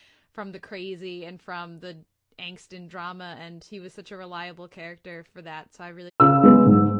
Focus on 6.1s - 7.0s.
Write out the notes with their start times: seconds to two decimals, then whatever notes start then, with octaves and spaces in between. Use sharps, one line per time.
6.20 C#3 E6
6.43 G#3 B3
6.66 G#2